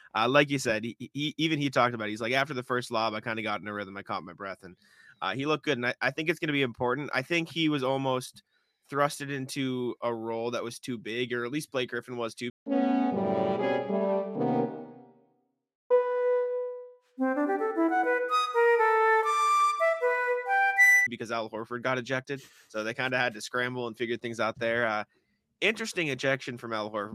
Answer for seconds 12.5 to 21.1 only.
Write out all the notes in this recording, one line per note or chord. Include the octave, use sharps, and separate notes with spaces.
A3 B3 C#4
F#2 A2 C#3 G3
B2 G3 C4 C#4 G#4
G3 A3
C3 D#3 A#3 B3 C#4 G4
B4
C4
D4
G4
A4
E4
F#5
B4
D#6
A#4
A4
D6
E5
B4
G5
B6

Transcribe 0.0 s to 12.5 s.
uh, like you said, he, he, even he talked about. It. He's like, after the first lob, I kind of got in a rhythm. I caught my breath, and uh, he looked good. And I, I think it's going to be important. I think he was almost thrusted into a role that was too big, or at least Blake Griffin was too,